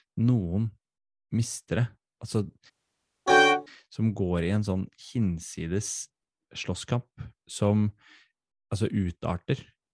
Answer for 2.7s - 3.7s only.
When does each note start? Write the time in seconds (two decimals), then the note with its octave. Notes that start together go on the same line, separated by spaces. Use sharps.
3.28 D3 C#4 F#4 G5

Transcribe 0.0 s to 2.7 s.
noen mister det. Altså,